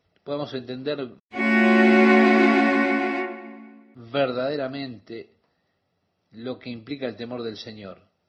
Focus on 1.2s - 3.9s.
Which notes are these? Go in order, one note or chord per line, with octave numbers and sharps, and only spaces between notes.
A3 C#4 F4 F#4